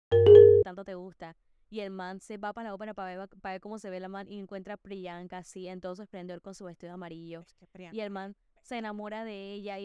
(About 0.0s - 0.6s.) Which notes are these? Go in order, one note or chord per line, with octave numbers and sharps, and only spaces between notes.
G2 A#4
G#4
A#4